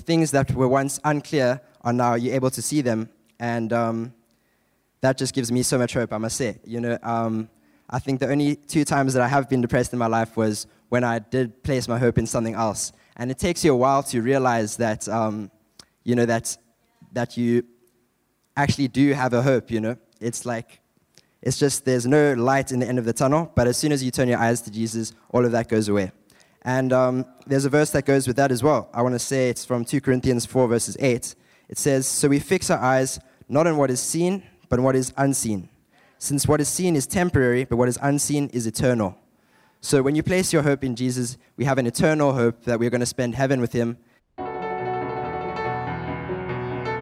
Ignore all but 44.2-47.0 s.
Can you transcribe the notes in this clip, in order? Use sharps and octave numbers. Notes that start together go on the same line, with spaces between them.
C#2 F#4
A4
F#4
F#3 A4
F#4
B2 A4
F#4
A4
C#2 F#4
A4
F#4
E2 A4
F#4
A4
F#3 F#4
A4
B2 F#4
E2
C#2
F#3
B2
C#2
A4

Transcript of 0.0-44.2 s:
Things that were once unclear are now you're able to see them, and um, that just gives me so much hope. I must say, you know, um, I think the only two times that I have been depressed in my life was when I did place my hope in something else, and it takes you a while to realize that, um, you know, that that you actually do have a hope. You know, it's like it's just there's no light in the end of the tunnel, but as soon as you turn your eyes to Jesus, all of that goes away. And um, there's a verse that goes with that as well. I want to say it's from 2 Corinthians 4, verses 8. It says, So we fix our eyes not on what is seen, but on what is unseen. Since what is seen is temporary, but what is unseen is eternal. So when you place your hope in Jesus, we have an eternal hope that we're going to spend heaven with Him.